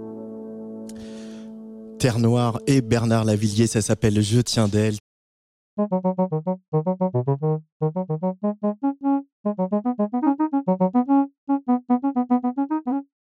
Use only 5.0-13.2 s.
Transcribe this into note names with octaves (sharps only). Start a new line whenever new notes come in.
G#3
F#3
F#3
F#3
D#3
F#3
D#3
F#3
F#3
B2
C#3
D#3
D#3
F#3
D#3
F#3
G#3
G#3
C#4
C#4
G#3
F#3
G#3
B3
G#3
B3
D#4
C#4
D#4
C#4
F#3
F#3
B3
C#4
C#4
B3
B3
C#4
B3
B3
B3
C#4
D#4
B3
C#4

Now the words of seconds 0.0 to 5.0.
Terre Noire et Bernard Lavillier, ça s'appelle Je tiens d'elle.